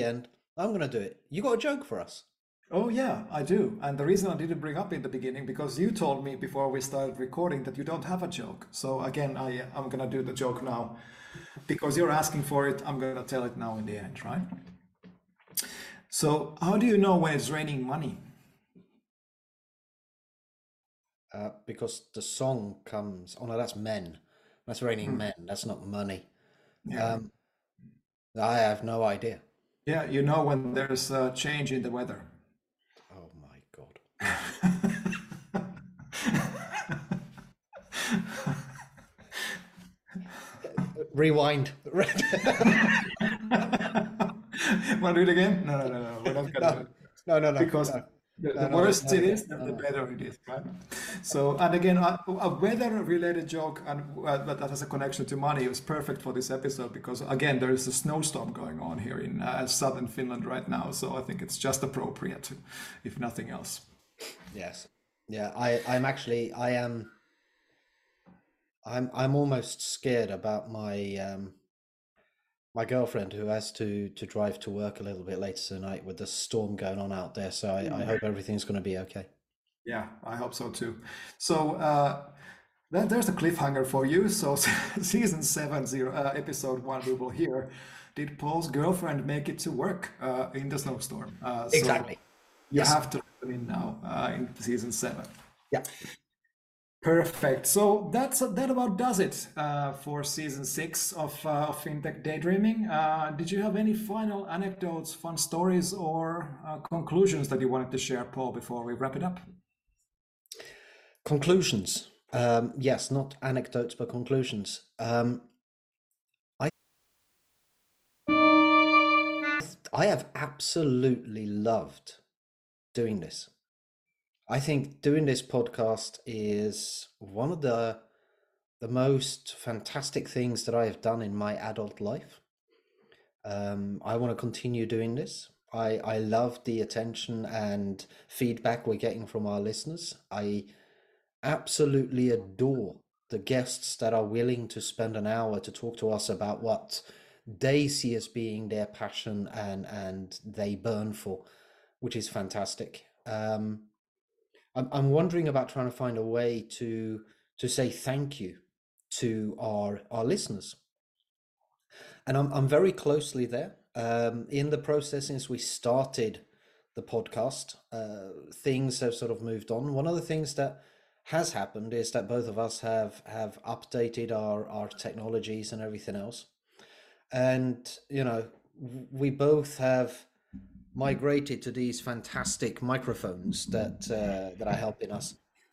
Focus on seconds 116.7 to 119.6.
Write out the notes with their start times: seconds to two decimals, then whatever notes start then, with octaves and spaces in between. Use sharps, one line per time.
118.29 D#4 D5
119.42 D4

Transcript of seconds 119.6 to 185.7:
th- I have absolutely loved doing this. I think doing this podcast is one of the the most fantastic things that I have done in my adult life. Um, I want to continue doing this. I I love the attention and feedback we're getting from our listeners. I absolutely adore the guests that are willing to spend an hour to talk to us about what they see as being their passion and and they burn for, which is fantastic. Um, I'm I'm wondering about trying to find a way to to say thank you to our our listeners, and I'm I'm very closely there. Um, in the process since we started the podcast, uh, things have sort of moved on. One of the things that has happened is that both of us have have updated our our technologies and everything else. And you know we both have migrated to these fantastic microphones that uh, that are helping us.